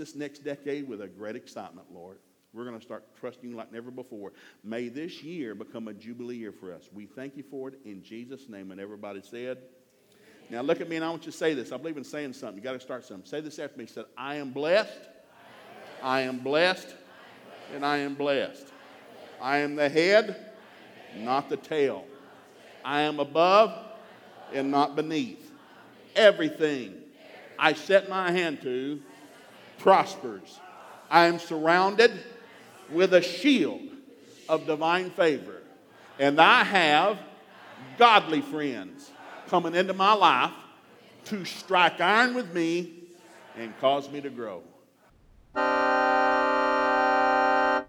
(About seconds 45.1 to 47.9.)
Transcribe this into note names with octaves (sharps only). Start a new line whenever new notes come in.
C4 D4 G4 D#5 F6